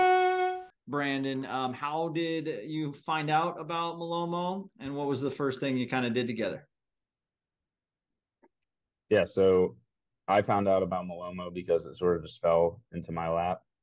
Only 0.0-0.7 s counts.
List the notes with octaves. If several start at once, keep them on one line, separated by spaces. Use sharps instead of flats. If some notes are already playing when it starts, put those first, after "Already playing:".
Already playing: F#4